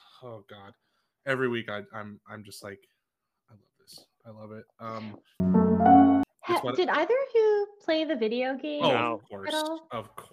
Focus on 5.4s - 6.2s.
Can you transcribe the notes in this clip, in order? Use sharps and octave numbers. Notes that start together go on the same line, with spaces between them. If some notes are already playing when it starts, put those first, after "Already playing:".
Already playing: F#2
A3
F5
C#4 F#5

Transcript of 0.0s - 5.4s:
oh god, every week I, I'm I'm just like I love this. I love it. Um,